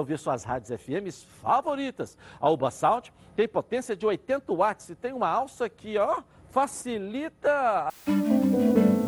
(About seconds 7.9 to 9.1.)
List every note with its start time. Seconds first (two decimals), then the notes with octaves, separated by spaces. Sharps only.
8.07 G3 D4
8.25 A3
8.30 C4
8.41 G3 C4
8.53 B3
8.59 A3
8.68 B3
8.75 G3 A3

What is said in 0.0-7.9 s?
ouvir suas rádios FMs favoritas. A Oba Sound tem potência de 80 watts e tem uma alça aqui, ó facilita